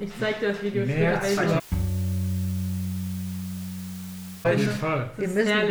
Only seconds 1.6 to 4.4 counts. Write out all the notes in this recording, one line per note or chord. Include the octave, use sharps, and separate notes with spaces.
F#2 D4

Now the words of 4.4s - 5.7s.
Auf jeden Fall. Wir müssen-.